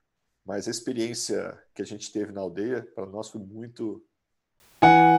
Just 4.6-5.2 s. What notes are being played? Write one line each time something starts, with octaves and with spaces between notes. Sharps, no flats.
E3 F#5 G#5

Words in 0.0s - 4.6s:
mas a experiência que a gente teve na aldeia, para nós, foi muito,